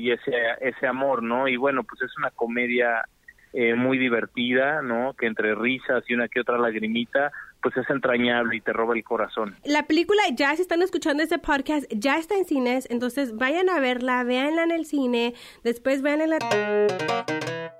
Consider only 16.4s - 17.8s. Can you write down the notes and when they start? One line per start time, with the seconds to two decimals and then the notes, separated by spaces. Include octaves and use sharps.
16.41 A#3
16.51 G#3
16.89 F#3
16.99 D#3
17.08 F#3 A#3
17.28 D#3
17.41 D#3
17.47 E3